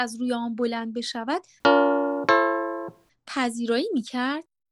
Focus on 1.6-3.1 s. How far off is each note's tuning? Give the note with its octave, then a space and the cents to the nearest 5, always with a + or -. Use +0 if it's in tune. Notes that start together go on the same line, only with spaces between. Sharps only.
C#4 +40 F4 +10 A#4 +0
E4 +40 A4 +0 C5 +45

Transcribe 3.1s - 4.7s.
پذیرایی می کرد